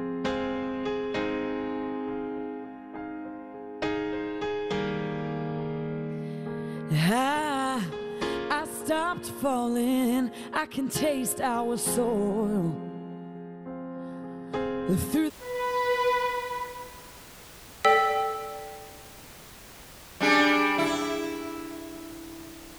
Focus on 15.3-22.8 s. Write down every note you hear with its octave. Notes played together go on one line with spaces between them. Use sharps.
B4
A4 D5 G5 E6 B6
G3 D4 G#4
E4